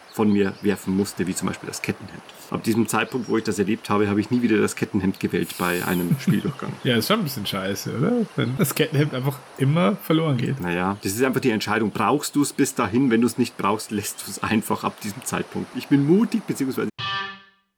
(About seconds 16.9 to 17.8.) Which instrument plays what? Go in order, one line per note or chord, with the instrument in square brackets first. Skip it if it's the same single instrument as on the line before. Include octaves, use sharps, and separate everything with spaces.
[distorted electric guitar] G3